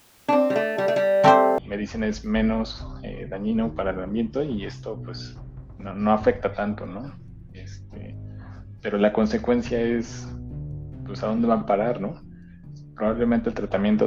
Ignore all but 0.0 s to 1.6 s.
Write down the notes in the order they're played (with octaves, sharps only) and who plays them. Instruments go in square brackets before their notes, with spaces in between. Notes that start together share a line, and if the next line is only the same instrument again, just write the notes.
[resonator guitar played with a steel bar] D4
C4
G3
A3
G3
A3
G3
[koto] A3 C4 G4 C5